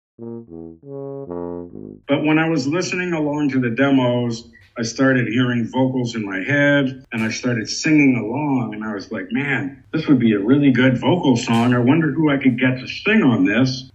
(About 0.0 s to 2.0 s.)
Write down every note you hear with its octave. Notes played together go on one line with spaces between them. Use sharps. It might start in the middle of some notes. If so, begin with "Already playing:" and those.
A#2
E2
C#3
F2
G#1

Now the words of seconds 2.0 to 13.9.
But when I was listening along to the demos, I started hearing vocals in my head and I started singing along and I was like, man, this would be a really good vocal song. I wonder who I could get to sing on this.